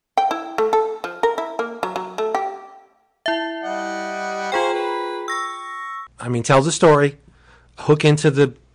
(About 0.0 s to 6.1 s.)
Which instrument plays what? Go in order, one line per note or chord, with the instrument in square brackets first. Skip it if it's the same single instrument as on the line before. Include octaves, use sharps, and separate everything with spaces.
[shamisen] G5
E4
A3
A4
F3
A#4
E4
A#3
F#3
F#3
A3
G4
[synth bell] E4 E5
[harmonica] G3 D#5 F#5
[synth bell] F4 G#4 G5 [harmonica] C5 F5 G#5
[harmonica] B4 B5
[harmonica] C#6 [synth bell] E6 A#6